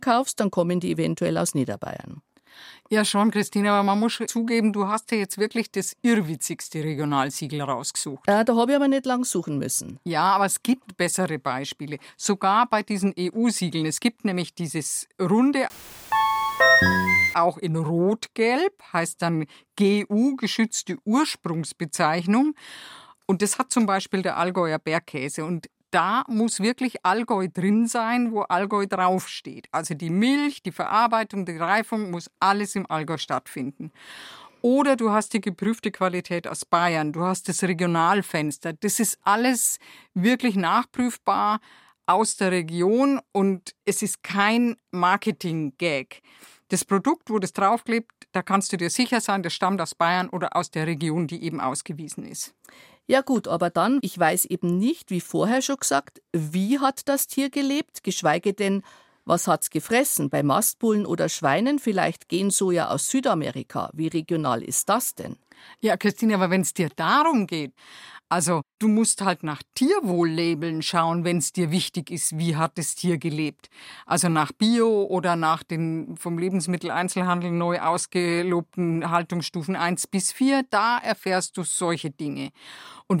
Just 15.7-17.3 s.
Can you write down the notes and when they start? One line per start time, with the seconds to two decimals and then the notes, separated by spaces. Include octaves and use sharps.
16.12 A5 C#6
16.60 C5 E5 A#6
16.82 F#2 B5 G#6
17.07 C7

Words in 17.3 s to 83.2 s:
auch in Rot-Gelb, heißt dann GU, geschützte Ursprungsbezeichnung. Und das hat zum Beispiel der Allgäuer Bergkäse. Und da muss wirklich Allgäu drin sein, wo Allgäu draufsteht. Also die Milch, die Verarbeitung, die Reifung muss alles im Allgäu stattfinden. Oder du hast die geprüfte Qualität aus Bayern, du hast das Regionalfenster. Das ist alles wirklich nachprüfbar aus der Region und es ist kein Marketing-Gag. Das Produkt, wo das draufklebt, da kannst du dir sicher sein, das stammt aus Bayern oder aus der Region, die eben ausgewiesen ist. Ja gut, aber dann, ich weiß eben nicht, wie vorher schon gesagt, wie hat das Tier gelebt, geschweige denn, was hat's gefressen? Bei Mastbullen oder Schweinen? Vielleicht gehen so ja aus Südamerika. Wie regional ist das denn? Ja, Christine, aber wenn es dir darum geht, also du musst halt nach Tierwohllabeln schauen, wenn es dir wichtig ist, wie hat das Tier gelebt. Also nach Bio oder nach den vom Lebensmitteleinzelhandel neu ausgelobten Haltungsstufen 1 bis 4, da erfährst du solche Dinge. Und